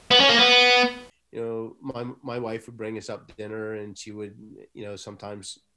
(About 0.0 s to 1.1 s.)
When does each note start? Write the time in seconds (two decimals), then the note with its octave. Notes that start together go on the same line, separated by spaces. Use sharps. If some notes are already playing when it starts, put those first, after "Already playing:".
0.11 B3
0.20 C#4
0.29 A#3
0.38 B3